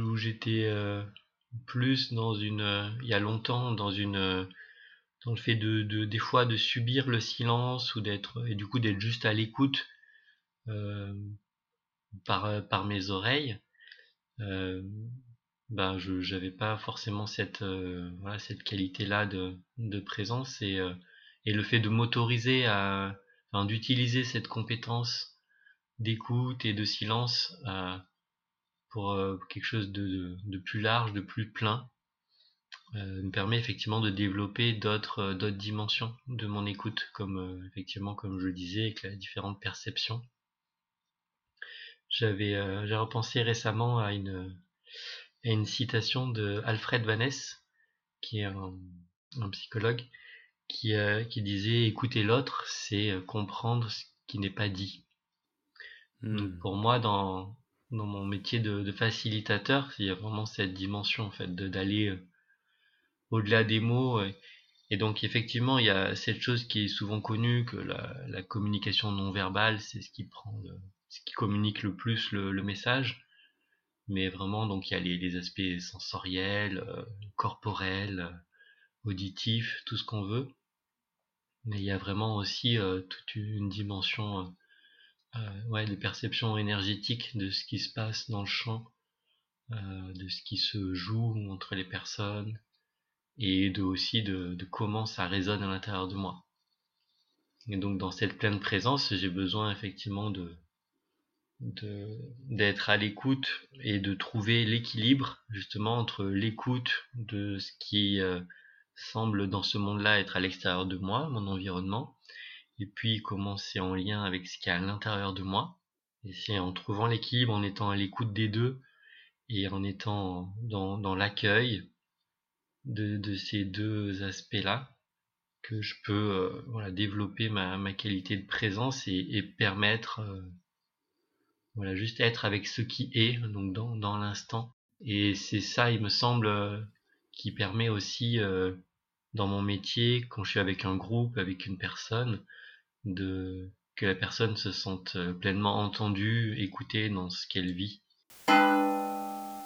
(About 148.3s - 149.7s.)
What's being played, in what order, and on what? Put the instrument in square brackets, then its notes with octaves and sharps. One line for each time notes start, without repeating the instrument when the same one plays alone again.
[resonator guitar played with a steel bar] G#3 D4 B4 [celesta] G5 E6 D#7